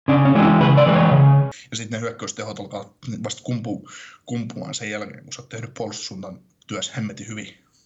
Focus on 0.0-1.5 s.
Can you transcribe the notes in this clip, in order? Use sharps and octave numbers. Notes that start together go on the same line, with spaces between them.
C#3 D4
C#4
E3 G#3 D4
E4
C#3 B4
D5
E3 G#3 B4
C#5
C#3